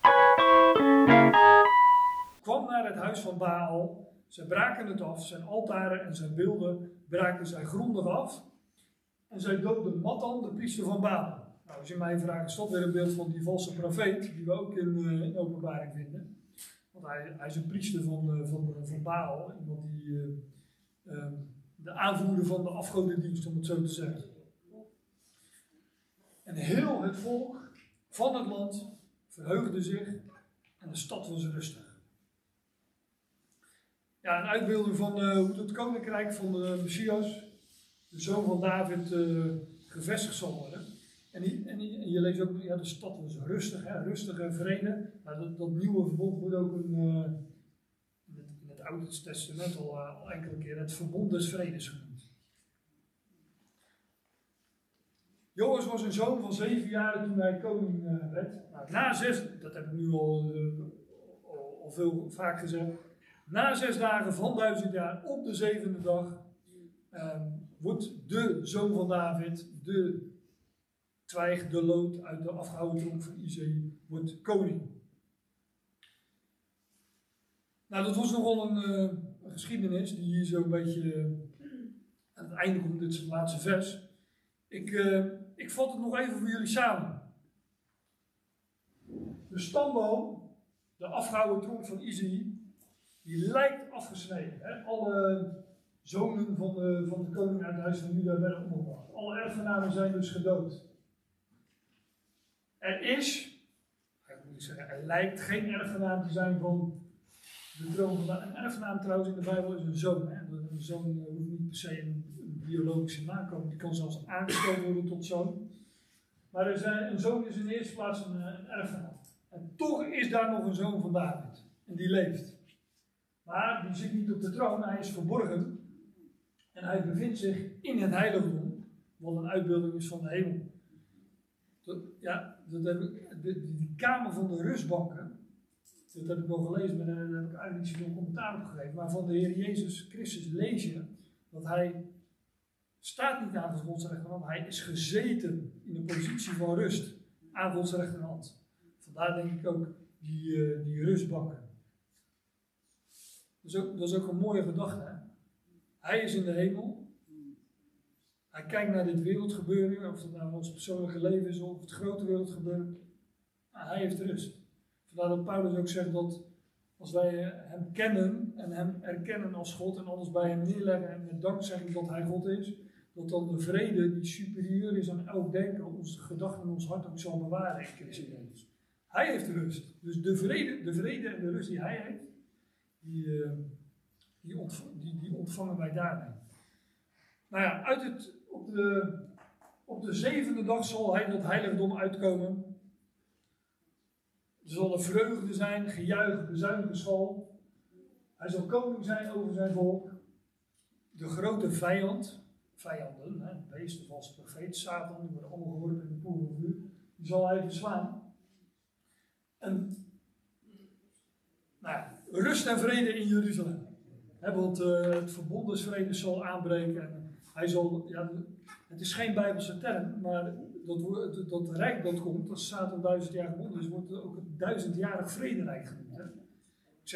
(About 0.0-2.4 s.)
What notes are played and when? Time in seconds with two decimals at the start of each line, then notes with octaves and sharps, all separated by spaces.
0.05 B4 C#5 G#5 B5
0.38 E4 C5 C#6
0.76 C#4 A4
1.07 C#3 A#3 E4 F5
1.33 G#4 D#5 G#5 A#5
1.65 B5